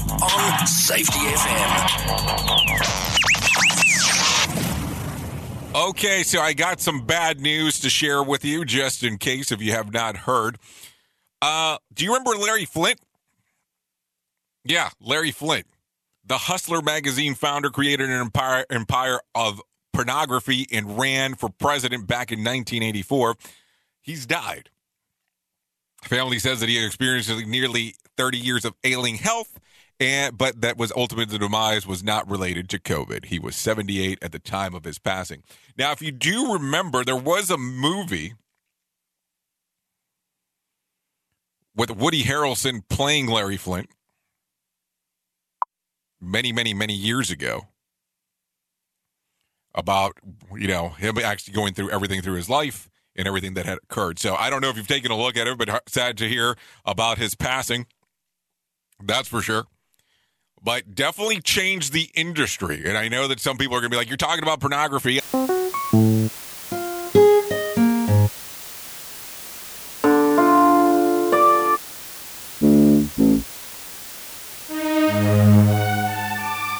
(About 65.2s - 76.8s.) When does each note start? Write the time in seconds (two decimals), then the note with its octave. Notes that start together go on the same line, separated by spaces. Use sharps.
65.34 C4
65.49 F#4
65.74 C#6
65.93 A2
66.72 F4
67.15 G#4
67.51 D#5
67.77 A#3
68.08 G#2
70.04 D3
70.38 F4
71.32 D5
72.62 D2
73.18 A1
74.67 D#4
75.06 G#2
75.64 F#5
76.04 A5
76.33 D6